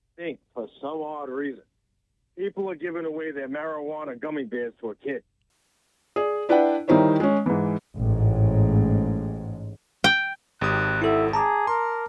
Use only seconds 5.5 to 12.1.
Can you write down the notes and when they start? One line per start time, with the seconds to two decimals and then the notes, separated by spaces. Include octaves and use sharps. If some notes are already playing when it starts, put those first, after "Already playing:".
6.16 G#4 D5
6.49 D4 E4 B4 D5 F#5 G5
6.88 D#3 G3 D#4 E4 C5 C#5
7.20 G#3 C#4
7.46 G#2 E3
7.98 A1 G#2
10.04 G5
10.61 G#1 G4 D#6 F#6
11.02 E4 A4 E5 F#5
11.33 G#4 A5 A#5 D6
11.67 A#4 C6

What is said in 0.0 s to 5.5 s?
think for some odd reason, people are giving away their marijuana gummy bears to a kid.